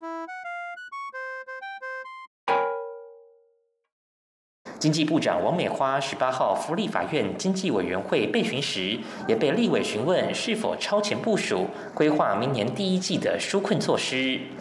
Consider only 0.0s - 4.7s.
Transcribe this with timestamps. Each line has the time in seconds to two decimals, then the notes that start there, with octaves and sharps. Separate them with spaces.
0.02 E4
0.28 F#5
0.44 F5
0.77 F#6
0.92 C#6
1.13 C5
1.47 C5
1.62 G5
1.82 C5
2.05 C6
2.48 A#4 C#5 G5 G#5 B5